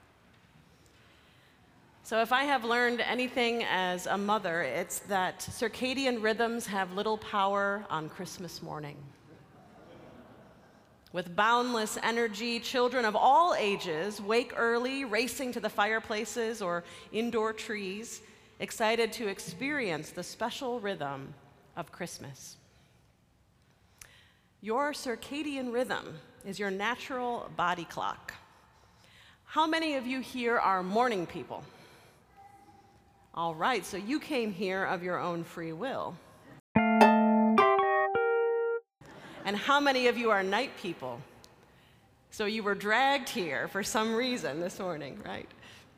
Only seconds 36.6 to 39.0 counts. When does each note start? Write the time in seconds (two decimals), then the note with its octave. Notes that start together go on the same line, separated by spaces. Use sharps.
36.76 A3 F5
37.01 D#5 A5
37.58 G4 E5 C6 D6
37.79 D#5 C#6
38.15 A#4